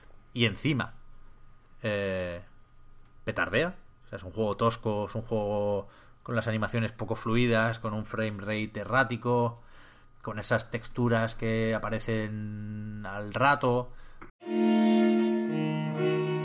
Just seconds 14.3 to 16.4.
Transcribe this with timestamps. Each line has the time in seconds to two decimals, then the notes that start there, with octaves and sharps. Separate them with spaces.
14.45 A3 D#4 F4
15.48 D#3
15.94 D#3 F#4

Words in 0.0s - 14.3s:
Y encima, eh, petardea. O sea, es un juego tosco, es un juego con las animaciones poco fluidas, con un frame rate errático, con esas texturas que aparecen al rato,